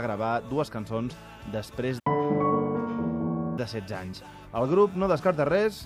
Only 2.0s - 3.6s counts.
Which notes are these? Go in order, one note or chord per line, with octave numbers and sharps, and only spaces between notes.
D3 B5
G1
C#6
A#3
A#3
E2
E2